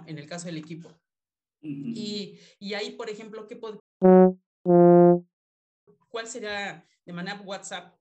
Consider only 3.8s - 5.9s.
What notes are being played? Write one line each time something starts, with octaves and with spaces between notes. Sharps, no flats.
F#3
F3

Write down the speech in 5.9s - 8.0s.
¿cuál sería de manera WhatsApp?